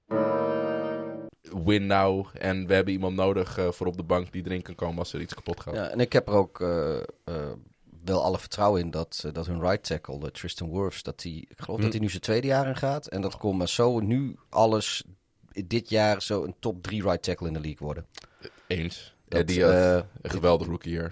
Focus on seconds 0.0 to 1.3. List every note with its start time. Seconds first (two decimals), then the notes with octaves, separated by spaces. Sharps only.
0.11 A2 D#3 G3 A#3 D#4 E4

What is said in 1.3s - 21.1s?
win now. En we hebben iemand nodig voor op de bank die erin kan komen als er iets kapot gaat. Ja, en ik heb er ook wel alle vertrouwen in dat, dat hun right tackle, Tristan Wirfs, dat hij, ik geloof Hm. dat hij nu zijn tweede jaar in gaat. En dat maar zo nu alles dit jaar zo een top 3 right tackle in de league worden. Eens. Dat, Eh, die had eh, een geweldig rookie hier.